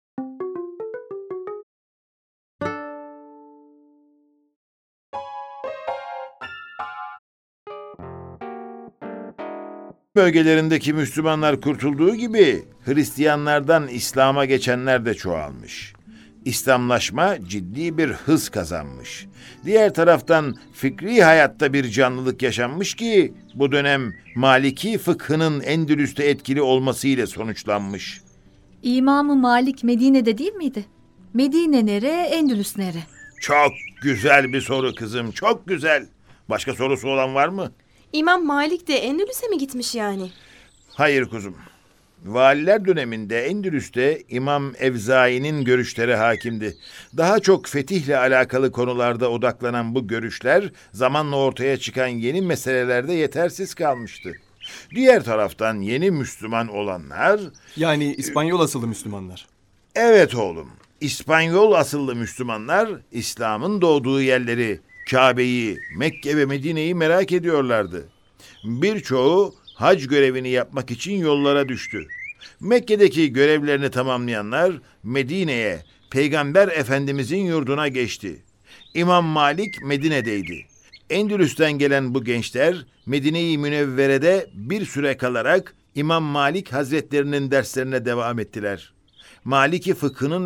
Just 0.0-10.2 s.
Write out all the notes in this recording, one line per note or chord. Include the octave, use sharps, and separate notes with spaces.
C4
F#4
F4
A4
B4
G4
F#4
G#4
D4 A4
C#5 G#5 B5
C5 C#5 D#5
C5 C#5 F5 G5 G#5 A#5
E6 F6 A6 E7 F7
F#5 G#5 C6 D6 E6 F6
G#4 D5
F2 C3
A#3 F#4 G4
G3 A3 A#3 D4
G#3 D4 E4 F#4 A#4 D#5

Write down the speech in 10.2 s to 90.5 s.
bölgelerindeki Müslümanlar kurtulduğu gibi Hristiyanlardan İslam'a geçenler de çoğalmış. İslamlaşma ciddi bir hız kazanmış. Diğer taraftan fikri hayatta bir canlılık yaşanmış ki bu dönem Maliki fıkhının Endülüs'te etkili olmasıyla sonuçlanmış. İmamı Malik Medine'de değil miydi? Medine nere, Endülüs nere? Çok güzel bir soru kızım, çok güzel. Başka sorusu olan var mı? İmam Malik de Endülüs'e mi gitmiş yani? Hayır kuzum. Valiler döneminde Endülüs'te İmam Evzai'nin görüşleri hakimdi. Daha çok fetihle alakalı konularda odaklanan bu görüşler zamanla ortaya çıkan yeni meselelerde yetersiz kalmıştı. Diğer taraftan yeni Müslüman olanlar, Yani İspanyol asıllı Müslümanlar. evet oğlum, İspanyol asıllı Müslümanlar İslam'ın doğduğu yerleri, Kabe'yi, Mekke ve Medine'yi merak ediyorlardı. Birçoğu hac görevini yapmak için yollara düştü. Mekke'deki görevlerini tamamlayanlar Medine'ye, Peygamber Efendimizin yurduna geçti. İmam Malik Medine'deydi. Endülüs'ten gelen bu gençler Medine-i Münevvere'de bir süre kalarak İmam Malik Hazretlerinin derslerine devam ettiler. Maliki fıkhının